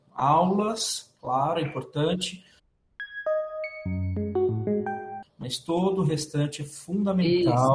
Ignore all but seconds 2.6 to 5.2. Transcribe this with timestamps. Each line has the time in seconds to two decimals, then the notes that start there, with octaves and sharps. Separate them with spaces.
3.00 G#6
3.26 D#5
3.64 C#7
3.86 F#2
4.17 G#3
4.35 F#4
4.49 A2
4.67 G#3
4.86 G5